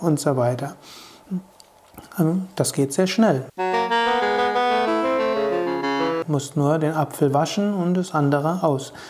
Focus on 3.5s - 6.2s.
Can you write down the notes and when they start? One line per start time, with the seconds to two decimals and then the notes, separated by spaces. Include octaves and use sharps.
3.58 F#3
3.73 A#3
3.90 A#3
4.06 B3
4.22 G#3
4.38 B3
4.54 B3
4.70 A3
4.87 E4
5.02 C4
5.18 A3
5.35 C#3
5.51 F3
5.66 C#3
5.83 C#3
5.99 E3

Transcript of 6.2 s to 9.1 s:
Du musst nur den Apfel waschen und das andere aus.